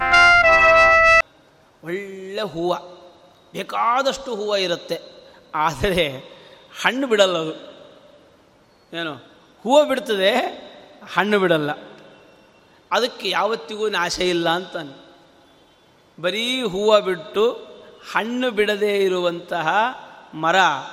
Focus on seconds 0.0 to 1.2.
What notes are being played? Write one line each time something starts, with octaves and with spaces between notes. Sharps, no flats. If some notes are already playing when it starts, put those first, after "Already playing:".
Already playing: C4 F4
F5
C4 E4 G4 E5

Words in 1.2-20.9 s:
ಒಳ್ಳೆ ಹೂವು, ಬೇಕಾದಷ್ಟು ಹೂವು ಇರುತ್ತೆ. ಆದರೆ ಹಣ್ಣು ಬಿಡಲ್ಲ ಅದು. ಏನು? ಹೂವು ಬಿಡ್ತದೆ, ಹಣ್ಣು ಬಿಡಲ್ಲ. ಅದಕ್ಕೆ ಯಾವತ್ತಿಗೂ ನಾಶ ಇಲ್ಲ ಅಂತಾನೆ. ಬರೀ ಹೂವು ಬಿಟ್ಟು ಹಣ್ಣು ಬಿಡದೇ ಇರುವಂತಹ ಮರ